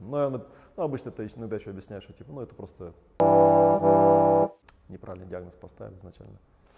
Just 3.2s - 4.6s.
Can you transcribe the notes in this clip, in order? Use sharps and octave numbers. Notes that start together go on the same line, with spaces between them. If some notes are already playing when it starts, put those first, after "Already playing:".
Already playing: G2 E3 G3
G2 E3 G3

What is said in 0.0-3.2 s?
Ну, наверное, ну, обычно это иногда еще объясняешь, что типа, ну это просто